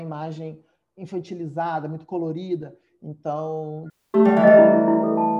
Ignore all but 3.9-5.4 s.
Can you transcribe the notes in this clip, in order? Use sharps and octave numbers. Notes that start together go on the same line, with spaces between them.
A3 G4
G3 F#5
E3
G3 D#5
E4
E4
E4
A4
A5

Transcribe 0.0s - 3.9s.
imagem infantilizada, muito colorida. Então,